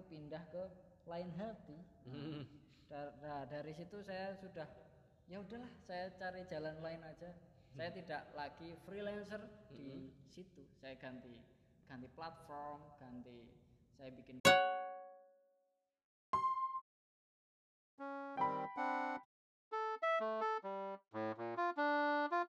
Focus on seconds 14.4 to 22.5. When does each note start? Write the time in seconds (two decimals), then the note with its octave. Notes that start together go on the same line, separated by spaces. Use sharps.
14.45 C#5 F#5
16.33 C6
17.99 C#4
18.37 D#3 G3 C4 G5 B5
18.77 C4 D4 F#5
19.72 A4
20.03 E5
20.20 A3
20.41 A4
20.64 G3
21.13 A2
21.37 A#2
21.57 F4
21.77 D4
22.31 F4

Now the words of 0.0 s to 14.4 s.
pindah ke lain hati. Mhm. Da- nah, dari situ saya sudah ya udahlah, saya cari jalan lain aja. Saya tidak lagi freelancer di situ. Saya ganti ganti platform, ganti saya bikin